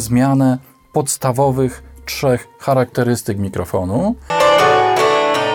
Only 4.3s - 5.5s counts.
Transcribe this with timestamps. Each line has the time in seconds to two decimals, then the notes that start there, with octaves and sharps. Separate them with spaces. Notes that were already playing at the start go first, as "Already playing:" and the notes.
Already playing: E3 D4
4.40 C5 D5
4.58 A2 F#4 G#4
4.96 E3 A3 D4 E4
5.34 A2 D#4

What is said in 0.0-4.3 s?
zmianę podstawowych trzech charakterystyk mikrofonu: